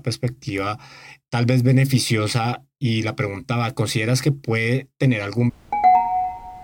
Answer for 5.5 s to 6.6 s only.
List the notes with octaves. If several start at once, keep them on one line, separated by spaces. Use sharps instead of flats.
G#5
F#5
A#5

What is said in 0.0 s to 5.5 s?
perspectiva tal vez beneficiosa. Y la preguntaba, ¿consideras que puede tener algún